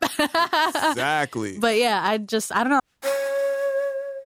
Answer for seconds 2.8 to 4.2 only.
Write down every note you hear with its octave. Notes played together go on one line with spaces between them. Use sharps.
C#5